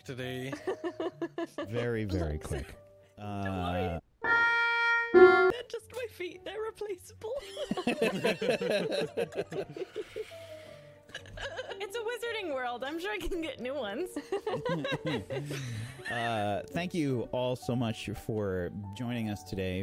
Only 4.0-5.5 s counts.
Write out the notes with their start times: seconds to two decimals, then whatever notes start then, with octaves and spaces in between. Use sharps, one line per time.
4.24 A#4 A6
5.14 F4 F#4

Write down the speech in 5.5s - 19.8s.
They're just my feet. They're replaceable. It's a wizarding world. I'm sure I can get new ones. uh, thank you all so much for joining us today